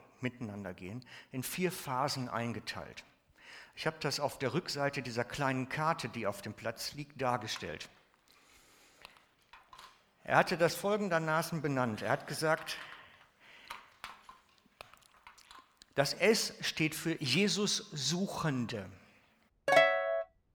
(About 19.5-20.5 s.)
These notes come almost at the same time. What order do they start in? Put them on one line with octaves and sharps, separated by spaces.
C#5 F#5 E5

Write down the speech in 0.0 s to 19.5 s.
miteinander gehen, in vier Phasen eingeteilt. Ich habe das auf der Rückseite dieser kleinen Karte, die auf dem Platz liegt, dargestellt. Er hatte das folgendermaßen benannt. Er hat gesagt, das S steht für Jesus Suchende.